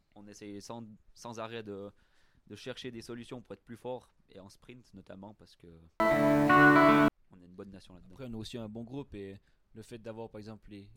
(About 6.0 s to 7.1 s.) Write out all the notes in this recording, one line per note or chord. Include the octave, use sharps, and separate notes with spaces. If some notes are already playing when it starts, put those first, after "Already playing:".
Already playing: A3 E4
D3
D3 F#4
E4
A3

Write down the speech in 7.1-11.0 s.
on est une bonne nation là-dedans. Après, on a aussi un bon groupe et le fait d'avoir par exemple les,